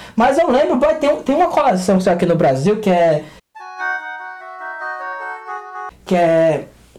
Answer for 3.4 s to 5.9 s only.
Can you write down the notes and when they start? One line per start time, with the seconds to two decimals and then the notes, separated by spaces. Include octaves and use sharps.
3.55 A5
3.59 F#4 G#5
3.79 D#4 F#5
4.00 D#4 F#5
4.19 F#4 F#5
4.40 F#4 E5
4.60 D#4 E5
4.80 F#4 D#5
4.99 D#4 C#5
5.20 F#4 A4
5.40 F#4
5.47 G#4
5.60 F#4
5.74 G#4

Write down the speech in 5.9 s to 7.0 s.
Que é